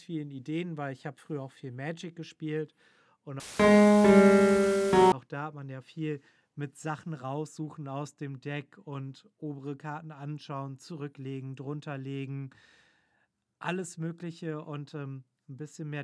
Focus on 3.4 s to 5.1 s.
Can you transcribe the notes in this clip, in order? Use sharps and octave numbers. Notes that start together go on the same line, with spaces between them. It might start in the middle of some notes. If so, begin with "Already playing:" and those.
G#3
G3
F#3